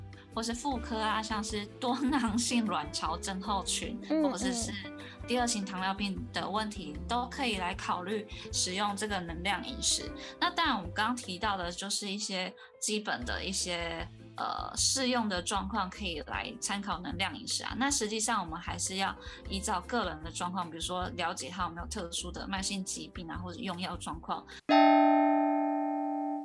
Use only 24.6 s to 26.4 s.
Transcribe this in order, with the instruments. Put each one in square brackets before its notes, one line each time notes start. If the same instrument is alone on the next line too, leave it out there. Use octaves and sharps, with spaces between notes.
[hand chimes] D4 D#5 E5 G5 A5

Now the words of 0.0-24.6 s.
或是妇科啊，像是多囊性卵巢症候群，或者是第二型糖尿病的问题，都可以来考虑使用这个能量饮食。那当然，我们刚刚提到的就是一些基本的一些呃适用的状况，可以来参考能量饮食啊。那实际上，我们还是要依照个人的状况，比如说了解他有没有特殊的慢性疾病啊，或者用药状况，